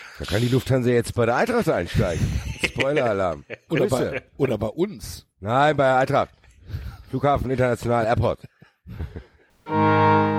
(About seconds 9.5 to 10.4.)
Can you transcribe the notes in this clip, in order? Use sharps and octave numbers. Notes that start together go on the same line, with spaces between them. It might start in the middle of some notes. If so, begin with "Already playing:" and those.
G#2 D#3 G#3 A#4